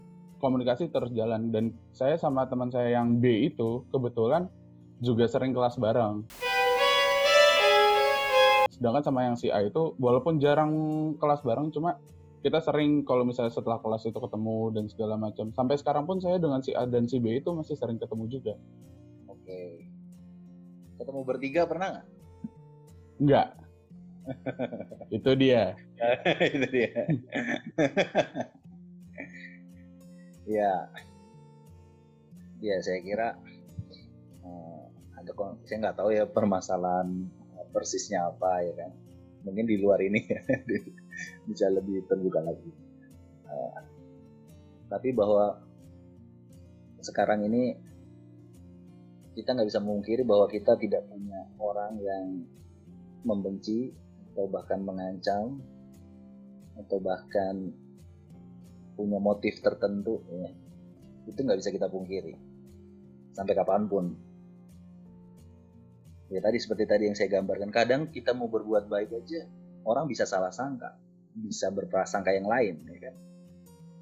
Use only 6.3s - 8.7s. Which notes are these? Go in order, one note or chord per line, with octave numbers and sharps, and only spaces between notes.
B4 G5
C#5 B5
D5 E5
G#4 G#5
C#5
C5 G#5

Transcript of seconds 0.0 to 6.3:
komunikasi terus jalan dan saya sama teman saya yang B itu kebetulan juga sering kelas bareng.